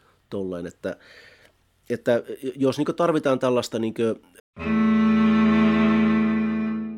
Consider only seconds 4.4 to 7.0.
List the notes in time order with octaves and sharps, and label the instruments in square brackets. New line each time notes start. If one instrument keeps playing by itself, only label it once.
[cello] E2 A3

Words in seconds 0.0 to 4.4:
tolleen että että jos niin tarvitaan tällaista niin